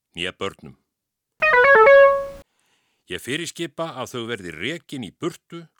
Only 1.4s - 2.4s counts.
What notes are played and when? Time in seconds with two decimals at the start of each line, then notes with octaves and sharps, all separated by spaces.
1.42 D#5
1.53 B4
1.64 C#5
1.75 A4
1.86 C#5